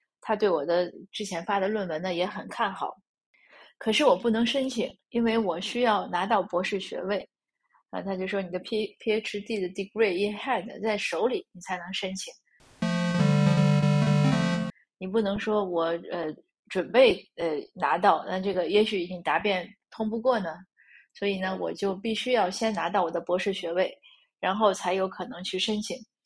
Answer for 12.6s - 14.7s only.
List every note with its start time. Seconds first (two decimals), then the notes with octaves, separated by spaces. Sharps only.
12.82 F3 A3
13.14 F3
13.19 D3 G3
13.47 F3
13.57 D3 G3
13.83 D3 G3
14.02 A3
14.07 D3 G3
14.24 C4
14.32 F3 A3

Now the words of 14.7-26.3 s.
你不能说我呃准备呃拿到，那这个也许你答辩通不过呢。所以呢，我就必须要先拿到我的博士学位，然后才有可能去申请